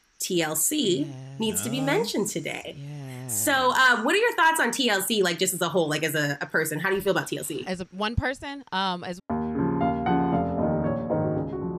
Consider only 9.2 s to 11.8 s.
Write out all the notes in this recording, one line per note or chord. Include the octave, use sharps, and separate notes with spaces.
D#2
C#3 F3
D#2 F5
C#3 F3 F#5
F1 F5
D#2 D#3 D#5
A#1 C#5
G#2 D#3 C5
F#4
C#2 G#4
F#4
F3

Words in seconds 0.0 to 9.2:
tlc needs to be mentioned today. Yeah. So uh, what are your thoughts on tlc like just as a whole like as a, a person how do you feel about tlc as a, one person, um, as